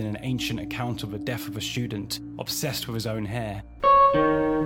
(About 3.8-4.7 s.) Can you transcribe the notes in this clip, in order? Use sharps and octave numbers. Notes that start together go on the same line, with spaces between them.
C#5
D#3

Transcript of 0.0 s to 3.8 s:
in an ancient account of the death of a student, obsessed with his own hair.